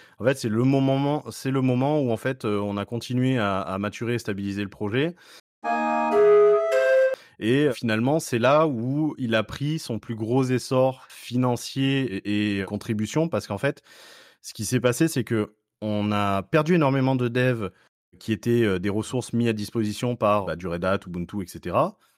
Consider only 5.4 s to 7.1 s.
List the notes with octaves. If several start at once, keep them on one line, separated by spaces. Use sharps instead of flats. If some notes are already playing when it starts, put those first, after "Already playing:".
A#3 D#4 G#5
G#4 E5
C5